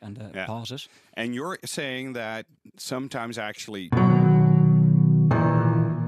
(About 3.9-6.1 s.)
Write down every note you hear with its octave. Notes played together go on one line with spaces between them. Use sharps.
B2 F#3
D#3
A#2 D#3 E3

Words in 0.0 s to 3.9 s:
and the Yeah. pauses. And you're saying that sometimes actually